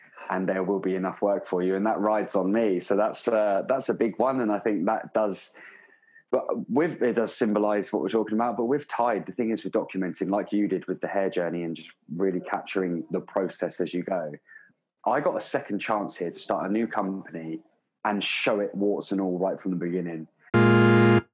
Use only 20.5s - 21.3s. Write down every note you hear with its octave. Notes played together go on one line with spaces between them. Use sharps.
A#2 G#3 F4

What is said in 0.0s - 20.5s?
and there will be enough work for you, and that rides on me. So that's uh, that's a big one, and I think that does. But with it does symbolize what we're talking about. But with Tide, the thing is with documenting, like you did with the hair journey, and just really capturing the process as you go. I got a second chance here to start a new company and show it warts and all right from the beginning,